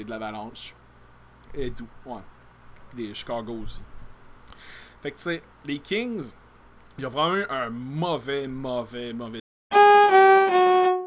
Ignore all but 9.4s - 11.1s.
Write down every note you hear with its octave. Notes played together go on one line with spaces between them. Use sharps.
G#4
G4
F#4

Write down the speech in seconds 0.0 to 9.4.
de l'Avalanche. Et d'où, ouais. Puis des Chicago aussi. Fait que tu sais, les Kings, ils ont vraiment eu un mauvais, mauvais, mauvais